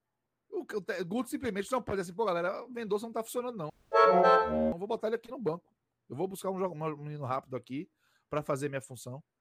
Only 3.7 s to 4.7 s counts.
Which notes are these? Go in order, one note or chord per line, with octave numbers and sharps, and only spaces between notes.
A4 A#4 C#5 E5 A5
F3 F#3
A4 C5 E5 G5 A5
D#2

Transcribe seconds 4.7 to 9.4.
Eu vou botar ele aqui no banco. Eu vou buscar um, um menino rápido aqui para fazer minha função.